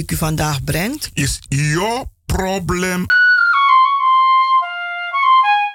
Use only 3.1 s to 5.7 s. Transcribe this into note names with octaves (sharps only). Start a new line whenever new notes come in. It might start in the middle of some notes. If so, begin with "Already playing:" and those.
Already playing: F#6
F6
C#6
C6
C#6
C6
F5
C#6
C6
G#5